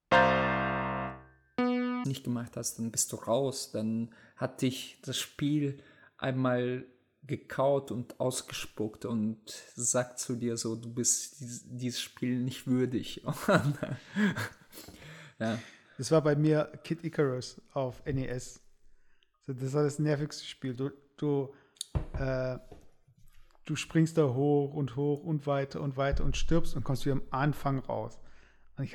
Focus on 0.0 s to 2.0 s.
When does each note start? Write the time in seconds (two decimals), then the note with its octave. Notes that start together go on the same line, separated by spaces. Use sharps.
0.11 C2 C5 F5 A#5 G6 A6
1.58 B3